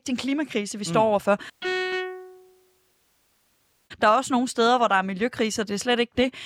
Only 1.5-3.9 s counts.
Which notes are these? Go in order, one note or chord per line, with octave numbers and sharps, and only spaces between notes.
F#4